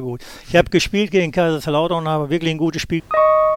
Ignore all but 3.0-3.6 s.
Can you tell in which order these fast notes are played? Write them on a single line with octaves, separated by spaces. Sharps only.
D#6 D#5 C#6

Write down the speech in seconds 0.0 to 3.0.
gut. Ich habe gespielt gegen Kaiserslautern und habe wirklich ein gutes Spiel